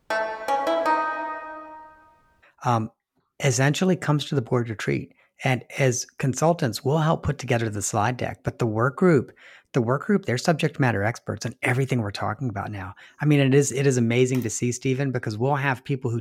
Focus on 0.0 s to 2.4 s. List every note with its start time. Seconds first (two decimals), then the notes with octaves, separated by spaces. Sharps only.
0.10 A3
0.48 C#4
0.67 E4
0.86 D#4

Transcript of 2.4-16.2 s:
um, essentially comes to the board retreat. And as consultants, we'll help put together the slide deck. But the work group, the work group, they're subject matter experts on everything we're talking about now. I mean, it is it is amazing to see, Stephen, because we'll have people who